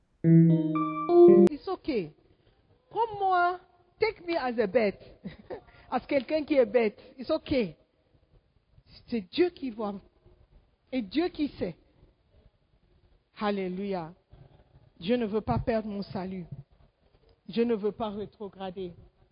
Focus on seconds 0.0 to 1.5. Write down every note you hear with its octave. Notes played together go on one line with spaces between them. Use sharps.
E3
D#4
D6
F4
G3